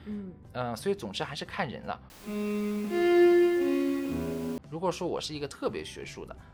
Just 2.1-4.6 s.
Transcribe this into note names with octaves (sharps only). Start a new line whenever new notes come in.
G#3
F4
C#4
E2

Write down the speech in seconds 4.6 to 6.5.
如果说我是一个特别学术的